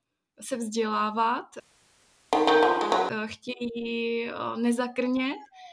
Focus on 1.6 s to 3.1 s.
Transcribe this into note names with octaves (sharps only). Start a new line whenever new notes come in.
D#3
D#3
F3
G#3
F#3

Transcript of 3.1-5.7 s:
chtějí nezakrnět.